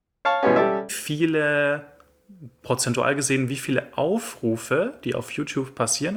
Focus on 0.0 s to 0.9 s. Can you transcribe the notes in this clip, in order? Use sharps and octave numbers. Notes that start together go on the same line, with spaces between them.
C#5 F5 A5 C#6
B2 E3 G3 G#3 B3 C#4
G3 C#4 G4 A4 D5 E5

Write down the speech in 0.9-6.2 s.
viele, prozentual gesehen, wie viele Aufrufe, die auf YouTube passieren,